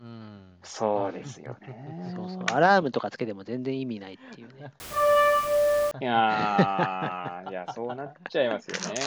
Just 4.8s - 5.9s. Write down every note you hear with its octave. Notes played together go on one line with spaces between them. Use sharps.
D5
D5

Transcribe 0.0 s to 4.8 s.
うん。そうですよね。そうそう。アラームとかつけても全然意味ないっていうね。